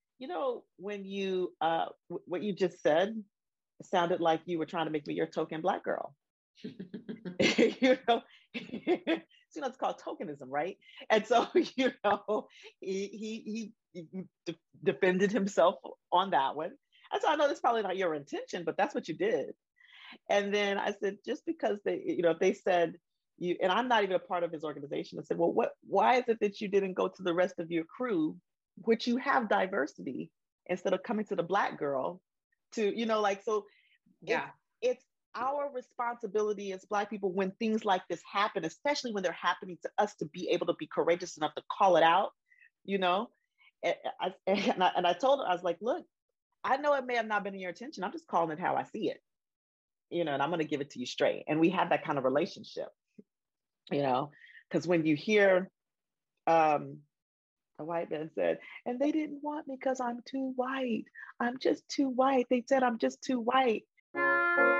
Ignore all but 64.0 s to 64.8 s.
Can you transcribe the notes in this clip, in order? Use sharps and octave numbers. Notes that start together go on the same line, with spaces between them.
C#3 F4
F3 A#3 C#4 F4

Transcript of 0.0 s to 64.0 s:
you know, when you, uh, w- what you just said sounded like you were trying to make me your token black girl. you know, you know, it's called tokenism, right? And so, you know, he he, he de- defended himself on that one. And so I know that's probably not your intention, but that's what you did. And then I said, just because they, you know, if they said you, and I'm not even a part of his organization, I said, well, what, why is it that you didn't go to the rest of your crew, which you have diversity, instead of coming to the black girl to, you know, like, so yeah, it's, it's our responsibility as Black people when things like this happen, especially when they're happening to us, to be able to be courageous enough to call it out, you know, and I, and I, and I told her, I was like, look, I know it may have not been in your attention. I'm just calling it how I see it, you know, and I'm going to give it to you straight. And we had that kind of relationship, you know, because when you hear, um, a white man said, and they didn't want me because I'm too white. I'm just too white. They said I'm just too white.